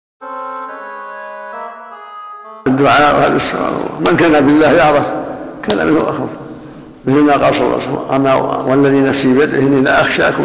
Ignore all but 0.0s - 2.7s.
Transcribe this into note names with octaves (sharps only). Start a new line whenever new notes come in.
C4 C#4 A4 C5
G#3 B4 C#5
A#3 E5
B5
G#4
A3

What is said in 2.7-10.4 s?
الدعاء وهذا السؤال من كان بالله يعرف؟ كان منه اخف مثل ما قال صلى الله. عليه وسلم والذي نفسي بيده إني لا أخشاكم